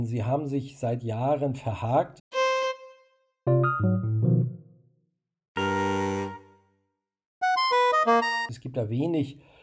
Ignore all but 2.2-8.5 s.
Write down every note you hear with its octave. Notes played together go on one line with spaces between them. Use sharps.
C5
C3 F4 D5
D#6 F6
G#2 F#3
A2
B2 D#3 F3
G2 A#4
F#5
C6
B4
D#5
A#3
A#5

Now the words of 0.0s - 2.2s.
Sie haben sich seit Jahren verhakt.